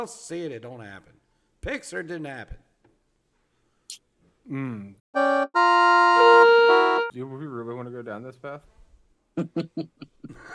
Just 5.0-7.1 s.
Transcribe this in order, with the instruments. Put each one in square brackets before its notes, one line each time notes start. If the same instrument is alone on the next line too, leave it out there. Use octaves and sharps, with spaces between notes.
[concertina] C#4 D5 G5
F4 A#5 F6
[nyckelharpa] A#4
[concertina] E4 F#4 E5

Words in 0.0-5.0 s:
don't see it, it don't happen. Pixar didn't happen. Mm,